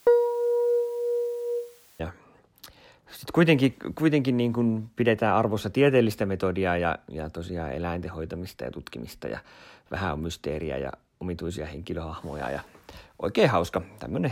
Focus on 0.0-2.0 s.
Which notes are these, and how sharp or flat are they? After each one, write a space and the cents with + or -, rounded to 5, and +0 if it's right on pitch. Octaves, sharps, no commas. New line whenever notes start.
A#4 +45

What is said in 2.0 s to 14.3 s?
ja sitten kuitenkin, kuitenkin niin kuin pidetään arvossa tieteellistä metodia ja, ja tosiaan eläinten hoitamista ja tutkimista ja vähän on mysteeriä ja omituisia henkilöhahmoja ja oikein hauska, tämmöinen